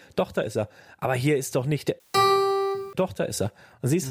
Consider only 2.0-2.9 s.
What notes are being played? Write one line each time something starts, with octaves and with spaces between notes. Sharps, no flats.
G4